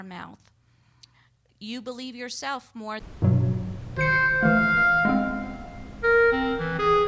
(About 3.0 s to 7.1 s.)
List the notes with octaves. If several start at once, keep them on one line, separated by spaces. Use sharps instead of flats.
G2 B2 F#3
G#1 C5 C#7
E3 A3 F5
G#3 B3 C4
A#4
C4
E3
G#4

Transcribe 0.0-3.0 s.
mouth. You believe yourself more